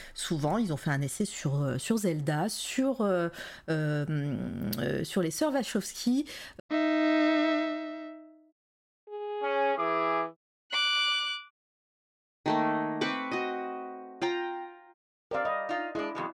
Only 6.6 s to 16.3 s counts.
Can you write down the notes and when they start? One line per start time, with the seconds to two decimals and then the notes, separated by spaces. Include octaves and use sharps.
6.71 D#4 E5
9.09 G#4
9.42 C#4
9.78 E3 E4 G#4 D6
10.72 D6 F#6
12.46 D#3 A3 A#3
13.01 C4 B4 C#6 D6
13.31 F#4 D#5
14.22 F4 G5 A#5
15.31 C4 G4 A#4 D5 F5
15.45 G3 D#5
15.69 D#4 F4
15.95 G#3 D4 E4
16.15 F2 B2 G#3